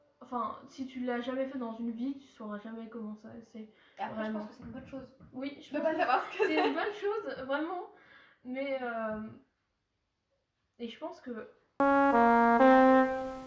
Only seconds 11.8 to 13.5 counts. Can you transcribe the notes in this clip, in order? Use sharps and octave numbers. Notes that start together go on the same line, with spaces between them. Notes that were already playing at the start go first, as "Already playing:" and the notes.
Already playing: C#4
A#3
C4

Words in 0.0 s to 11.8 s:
Enfin, si tu l'as jamais fait dans une vie, tu sauras jamais comment ça. C'est. Je pense que c'est une bonne chose. Oui, je Je peux pas savoir ce que c'est c'est. une bonne chose, vraiment. Mais et je pense que